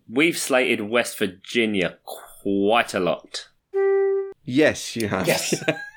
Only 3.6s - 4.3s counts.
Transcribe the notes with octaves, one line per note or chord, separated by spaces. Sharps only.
G4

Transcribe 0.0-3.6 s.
We've slated West Virginia quite a lot.